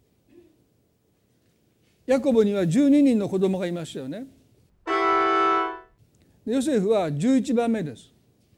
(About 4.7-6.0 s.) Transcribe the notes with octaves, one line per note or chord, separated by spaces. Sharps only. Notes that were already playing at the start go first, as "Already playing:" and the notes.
E4 F#4 G4 A4 B4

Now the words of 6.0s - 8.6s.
ヨセフは11番目です。